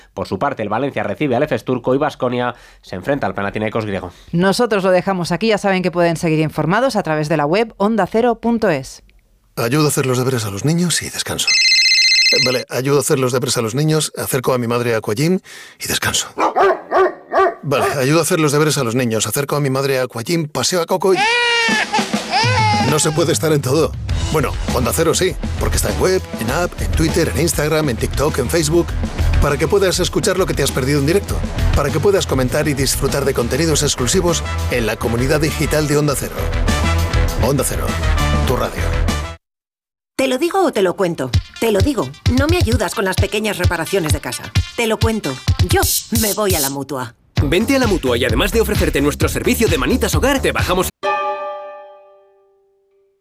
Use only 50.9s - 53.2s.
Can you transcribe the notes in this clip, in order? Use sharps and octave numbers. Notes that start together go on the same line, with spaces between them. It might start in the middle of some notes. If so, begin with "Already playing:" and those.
G4 D5 G#5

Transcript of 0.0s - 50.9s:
Por su parte, el Valencia recibe al Efes Turco y Basconia se enfrenta al Panathinaikos griego. Nosotros lo dejamos aquí. Ya saben que pueden seguir informados a través de la web ondacero.es. Ayudo a hacer los deberes a los niños y descanso. Vale, ayudo a hacer los deberes a los niños, acerco a mi madre a Aquagym y descanso. Vale, ayudo a hacer los deberes a los niños, acerco a mi madre a Aquagym, paseo a Coco y... No se puede estar en todo. Bueno, Onda Cero sí, porque está en web, en app, en Twitter, en Instagram, en TikTok, en Facebook, para que puedas escuchar lo que te has perdido en directo, para que puedas comentar y disfrutar de contenidos exclusivos en la comunidad digital de Onda Cero. Onda Cero, tu radio. ¿Te lo digo o te lo cuento? Te lo digo, no me ayudas con las pequeñas reparaciones de casa. Te lo cuento, yo me voy a la mutua. Vente a la mutua y además de ofrecerte nuestro servicio de manitas hogar, te bajamos